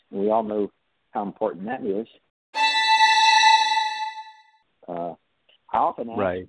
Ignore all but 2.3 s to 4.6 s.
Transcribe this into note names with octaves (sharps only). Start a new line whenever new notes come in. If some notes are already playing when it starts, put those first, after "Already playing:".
A5 B6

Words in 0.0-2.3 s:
And we all know how important that is.